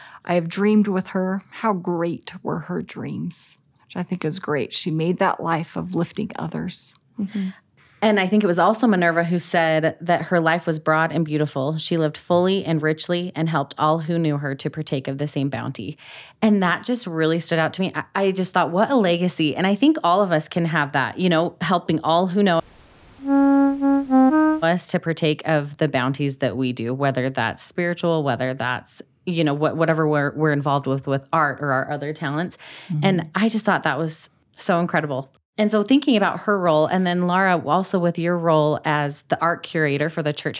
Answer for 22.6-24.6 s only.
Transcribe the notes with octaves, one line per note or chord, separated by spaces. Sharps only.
C#4
C#4
C4
D#4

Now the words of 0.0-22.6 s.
I have dreamed with her. How great were her dreams, which I think is great. She made that life of lifting others. Mm-hmm. And I think it was also Minerva who said that her life was broad and beautiful. She lived fully and richly and helped all who knew her to partake of the same bounty. And that just really stood out to me. I, I just thought, what a legacy. And I think all of us can have that, you know, helping all who know